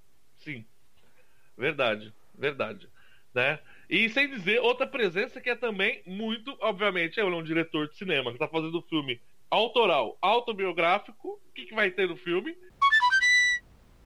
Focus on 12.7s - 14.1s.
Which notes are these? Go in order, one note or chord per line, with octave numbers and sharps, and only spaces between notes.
C#6
A6
B5
G6
B6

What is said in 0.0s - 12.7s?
Sim. Verdade, verdade. Né? E sem dizer, outra presença que é também muito, obviamente, ele é um diretor de cinema que está fazendo um filme autoral, autobiográfico. O que, que vai ter no filme?